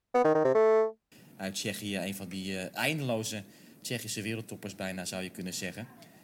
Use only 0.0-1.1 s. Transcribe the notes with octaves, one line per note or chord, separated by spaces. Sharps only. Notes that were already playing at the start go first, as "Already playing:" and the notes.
B3
D#3
D#3
C3
A3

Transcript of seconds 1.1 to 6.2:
uit Tsjechië, een van die eh, eindeloze Tsjechische wereldtoppers bijna zou je kunnen zeggen.